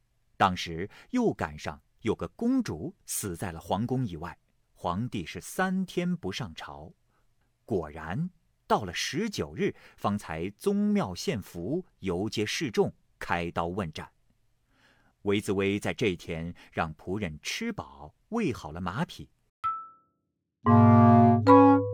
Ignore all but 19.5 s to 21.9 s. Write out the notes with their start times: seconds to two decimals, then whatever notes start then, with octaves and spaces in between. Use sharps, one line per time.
19.64 E6
20.66 G#2 B2 A#3
21.47 C#4 B4 B5 C#6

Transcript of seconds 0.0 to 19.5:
当时又赶上有个公主死在了皇宫以外，皇帝是三天不上朝。果然到了十九日，方才宗庙献福，游街示众，开刀问斩。韦子威在这天让仆人吃饱，喂好了马匹，